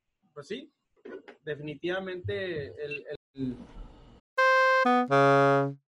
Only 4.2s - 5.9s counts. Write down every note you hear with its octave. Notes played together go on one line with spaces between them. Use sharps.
C5
B3
C#3